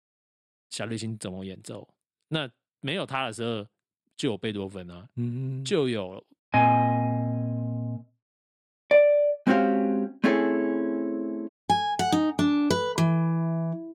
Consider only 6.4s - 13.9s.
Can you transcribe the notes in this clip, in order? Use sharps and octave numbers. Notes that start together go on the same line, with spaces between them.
A#2 C4 D#5 G#5
D5
G#3 C4 C#4 F#4 G4 F5
A3 C4 C#4 E4 G#4 A4
G#5
F#5
D#4
D4
B4
E3